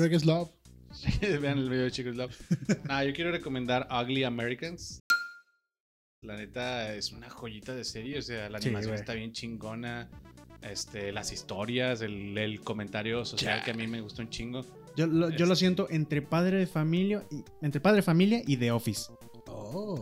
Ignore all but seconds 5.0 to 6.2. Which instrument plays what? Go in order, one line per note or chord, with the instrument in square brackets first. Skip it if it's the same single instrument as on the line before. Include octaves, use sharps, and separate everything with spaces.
[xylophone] F6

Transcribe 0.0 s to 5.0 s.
Shrek es love. Vean el video de Chicos Love. Nah, yo quiero recomendar Ugly Americans.